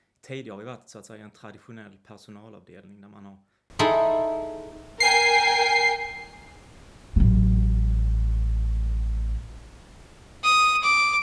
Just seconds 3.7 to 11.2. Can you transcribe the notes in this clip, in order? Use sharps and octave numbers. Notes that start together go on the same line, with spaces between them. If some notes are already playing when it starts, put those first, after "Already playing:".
D#4 E4 G#4 A4 B5 C6
A#4 G5 G#5 C7
A1 F#3
D#6
D6